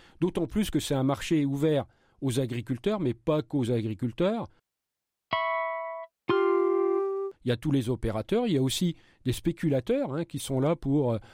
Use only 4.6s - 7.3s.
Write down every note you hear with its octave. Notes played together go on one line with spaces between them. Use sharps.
E5 B5 C#6
F4 G4 C6 F6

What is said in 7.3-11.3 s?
Il y a tous les opérateurs, il y a aussi des spéculateurs hein, qui sont là pour euh,